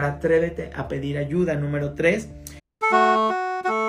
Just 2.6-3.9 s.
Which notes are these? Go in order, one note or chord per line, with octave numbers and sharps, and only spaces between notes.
A4
A3 F#4
F#4
F#4
A3 A4